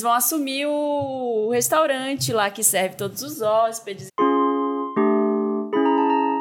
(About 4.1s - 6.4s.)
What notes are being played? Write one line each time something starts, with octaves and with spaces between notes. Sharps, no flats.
C#4 F4 G#4 C6
A3 D4 G4
C#4 E4 G#4 B5
A#5
A5
A#5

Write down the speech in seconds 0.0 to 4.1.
vão assumir o restaurante lá que serve todos os hóspedes.